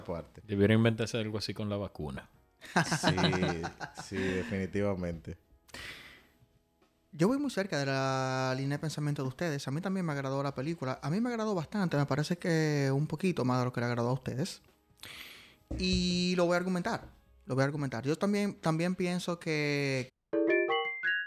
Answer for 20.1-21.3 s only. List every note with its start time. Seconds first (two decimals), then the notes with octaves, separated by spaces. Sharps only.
20.33 E4 G#4 A4 D5
20.47 F4 G4 D#5 A6 D7
20.68 A#4 G5 C#6 B6 C7 F#7
20.85 C7
21.03 F#6 G#6 A#6 F7